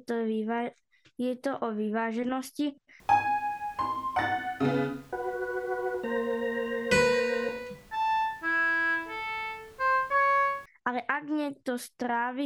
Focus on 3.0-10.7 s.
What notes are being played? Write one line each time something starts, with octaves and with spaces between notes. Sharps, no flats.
G#5
C6
F#5 A6
C#3 B3
F#4 B4
A#3 C5 A#5
B4
A5
E4
A4
C5
C#5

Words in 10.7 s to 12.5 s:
ale ak niekto strávi